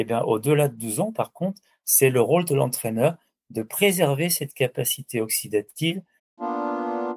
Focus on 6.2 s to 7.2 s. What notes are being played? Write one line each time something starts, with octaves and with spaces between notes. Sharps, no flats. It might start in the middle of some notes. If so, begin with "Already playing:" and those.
A#3 B3 D4 F4